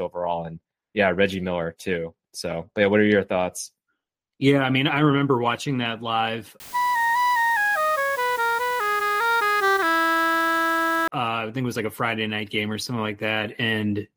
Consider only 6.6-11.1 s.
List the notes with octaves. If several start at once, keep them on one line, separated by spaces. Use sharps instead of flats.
B5
A#5
B5
A#5
G#5
D#5
C#5
B4
A#4
B4
G#4
G#4
A#4
G#4
G4
G4
E4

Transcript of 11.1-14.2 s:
Uh, I think it was like a Friday night game or something like that, and